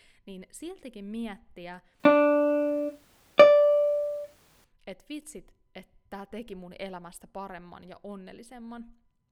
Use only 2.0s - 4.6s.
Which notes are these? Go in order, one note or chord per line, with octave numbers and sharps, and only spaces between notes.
D4
D5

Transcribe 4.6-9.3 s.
että vitsit, että tämä teki mun elämästä paremman ja onnellisemman.